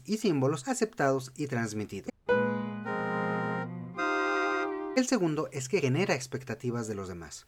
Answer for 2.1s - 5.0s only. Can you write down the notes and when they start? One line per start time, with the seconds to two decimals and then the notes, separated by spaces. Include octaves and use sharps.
2.29 A#2 G#3 B4
2.85 B2 F3 G#3 C4 A#4
3.98 D#4 F4 G4 C5 F5 D#6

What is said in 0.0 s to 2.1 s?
y símbolos aceptados y transmitidos.